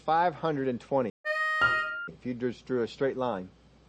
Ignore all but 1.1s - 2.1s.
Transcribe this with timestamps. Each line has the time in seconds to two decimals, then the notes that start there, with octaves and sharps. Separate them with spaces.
1.26 D#5
1.61 F6